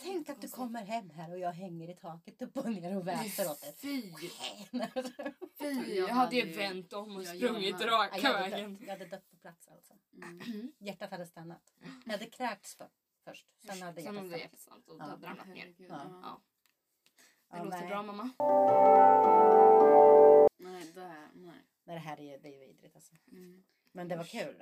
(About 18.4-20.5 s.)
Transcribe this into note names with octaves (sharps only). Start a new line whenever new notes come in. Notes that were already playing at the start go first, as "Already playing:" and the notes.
Already playing: C3 D4
G4
C3 G3 C4 A4
A4
B4
A2 G3 B3 A4
G4
D3 A3 D4 G4
G4
G4